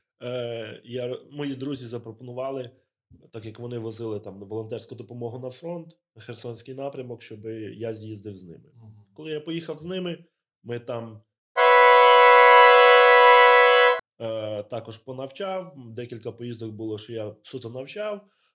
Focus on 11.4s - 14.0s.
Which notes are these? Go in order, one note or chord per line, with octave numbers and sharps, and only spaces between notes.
B4 C#5 E5 F#5 B5 C6